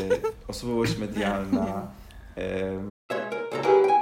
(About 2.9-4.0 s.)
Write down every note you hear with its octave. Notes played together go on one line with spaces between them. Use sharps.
G#3 C#5 E5
A#4
C#2 A4 A#5
F#3 E4 G4 G#4 A#4 B4
G5 G#5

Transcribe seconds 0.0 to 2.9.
Osobowość medialna.